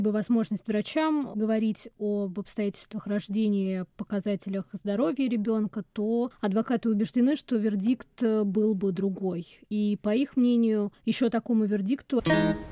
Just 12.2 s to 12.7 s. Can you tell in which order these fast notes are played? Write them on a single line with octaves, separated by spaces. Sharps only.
E3 D#4 G#3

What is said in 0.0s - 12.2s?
бы возможность врачам говорить об обстоятельствах рождения, показателях здоровья ребенка, то адвокаты убеждены, что вердикт был бы другой. И по их мнению, еще такому вердикту